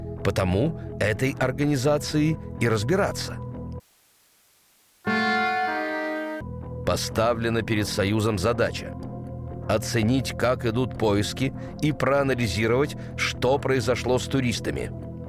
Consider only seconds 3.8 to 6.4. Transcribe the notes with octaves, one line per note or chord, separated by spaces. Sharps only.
A3 F4 F#5
D#4 G4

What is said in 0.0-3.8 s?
потому этой организации и разбираться.